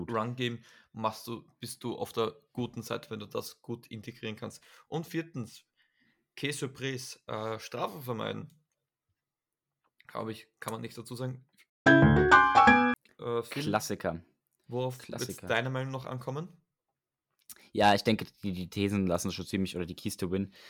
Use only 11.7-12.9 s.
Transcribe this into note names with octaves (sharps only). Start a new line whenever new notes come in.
C#3 E4 G6 G#6
D2
F#4
G#5 C6 D6 F#6 G6
G5 G#5 C#6 E6
B3 G#5 G#6 D7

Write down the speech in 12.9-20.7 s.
Äh, Klassiker. Worauf wird deiner Meinung nach ankommen? Ja, ich denke, die, die Thesen lassen schon ziemlich, oder die Keys to Win,